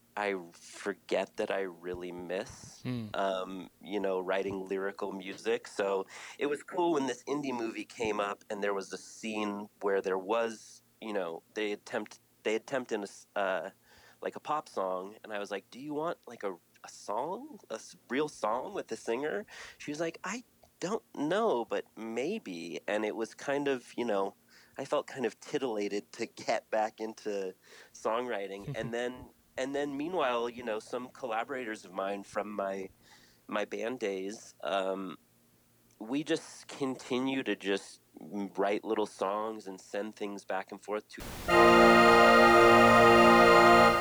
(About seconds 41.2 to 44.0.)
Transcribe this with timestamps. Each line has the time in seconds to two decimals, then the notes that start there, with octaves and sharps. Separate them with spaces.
41.49 A#2 F3 D#5 F5 F6